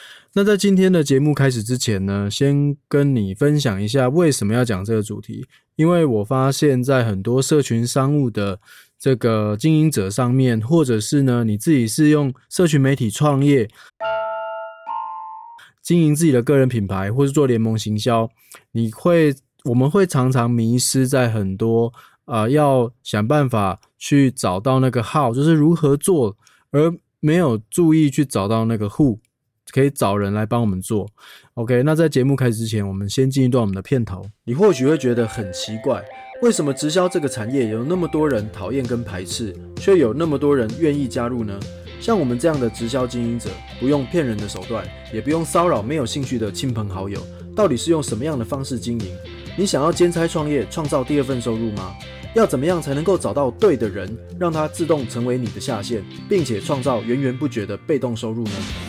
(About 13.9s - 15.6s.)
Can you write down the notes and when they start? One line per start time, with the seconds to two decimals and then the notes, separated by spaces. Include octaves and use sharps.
14.00 E5 A5 E6 F6 F7
14.87 A5 A#5 C6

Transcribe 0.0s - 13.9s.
那在今天的节目开始之前呢，先跟你分享一下为什么要讲这个主题。因为我发现，在很多社群商务的这个经营者上面，或者是呢你自己是用社群媒体创业、